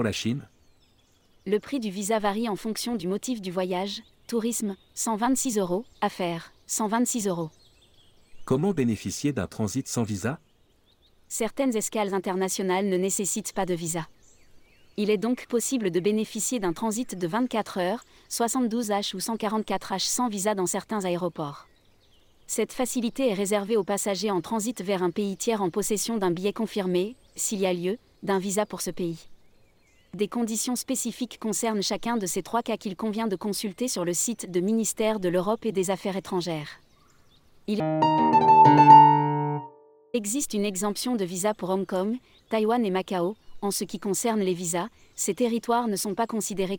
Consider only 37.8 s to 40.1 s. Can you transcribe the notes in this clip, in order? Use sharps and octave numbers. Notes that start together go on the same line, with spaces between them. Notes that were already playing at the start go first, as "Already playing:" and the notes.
Already playing: D#3
A#5
D#2
A5
G5
A5
D3 A#5
A5
A#5